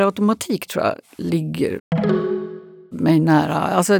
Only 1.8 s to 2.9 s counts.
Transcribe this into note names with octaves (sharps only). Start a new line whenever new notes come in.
E3
G#3
G#4
F#4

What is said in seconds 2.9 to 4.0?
mig nära. Alltså